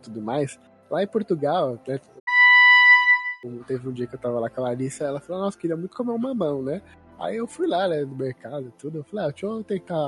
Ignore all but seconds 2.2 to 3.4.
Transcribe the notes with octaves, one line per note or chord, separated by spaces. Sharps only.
B5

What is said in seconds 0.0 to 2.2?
tudo mais. Lá em Portugal, né,